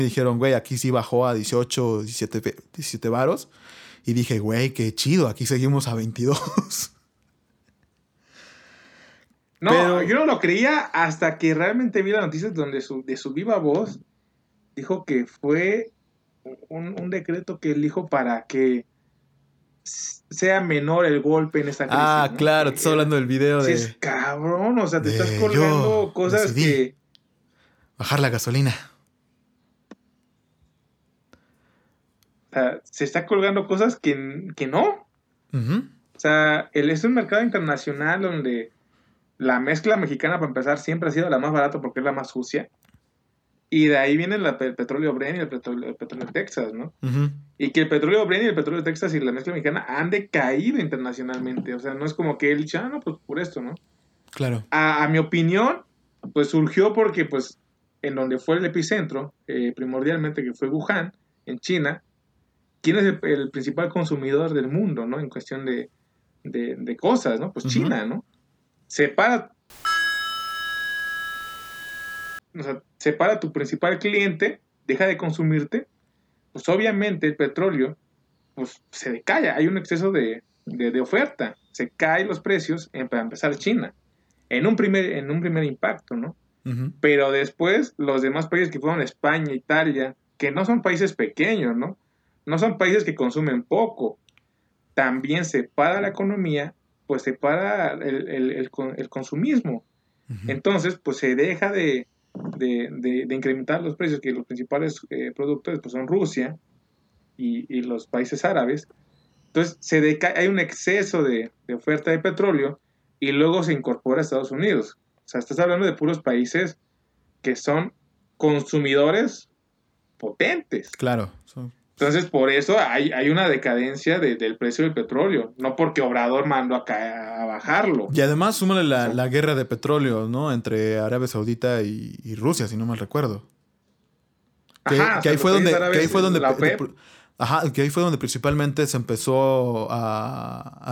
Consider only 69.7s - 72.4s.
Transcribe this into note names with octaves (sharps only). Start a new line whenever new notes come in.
E6 G#6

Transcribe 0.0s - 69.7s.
dijeron, güey, aquí sí bajó a 18, 17, 17 varos. Y dije, güey, qué chido, aquí seguimos a 22. No, yo no lo creía hasta que realmente vi las noticias donde su, de su viva voz dijo que fue un, decreto que elijo para que sea menor el golpe en esta crisis. Ah, claro, te estás hablando del video de. Es cabrón, o sea, te estás colgando cosas que. Bajar la gasolina. O sea, se está colgando cosas que, que no. O sea, el, es un mercado internacional donde la mezcla mexicana, para empezar, siempre ha sido la más barata porque es la más sucia. Y de ahí viene el petróleo Bren y el petróleo, el petróleo Texas, ¿no? Y que el petróleo Bren y el petróleo Texas y la mezcla mexicana han decaído internacionalmente. O sea, no es como que él dice, ah, no, pues por esto, ¿no? Claro. A, mi opinión, pues surgió porque, pues, en donde fue el epicentro, eh, primordialmente que fue Wuhan, en China, ¿quién es el, principal consumidor del mundo, ¿no? En cuestión de, de, cosas, ¿no? Pues China, ¿no? Separa,